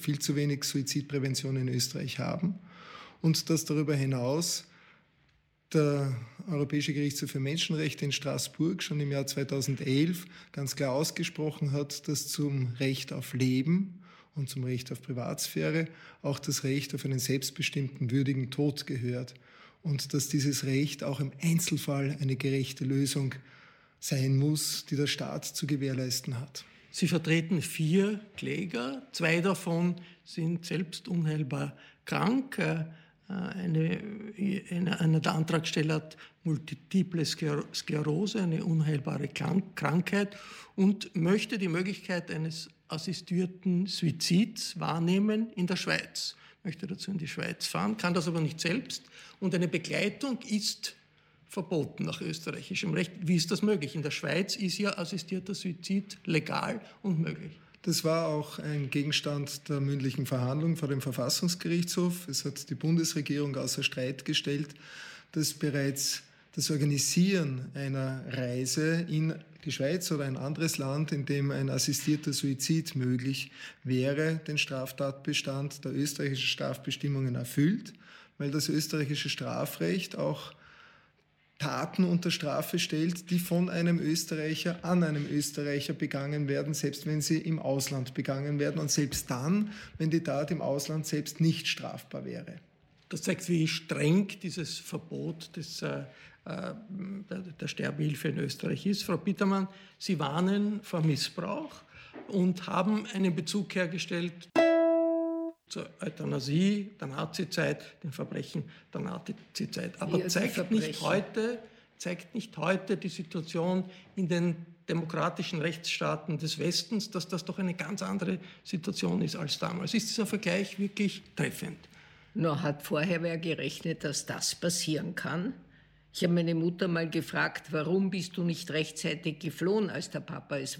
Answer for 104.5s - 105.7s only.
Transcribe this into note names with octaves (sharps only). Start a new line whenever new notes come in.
E4 E5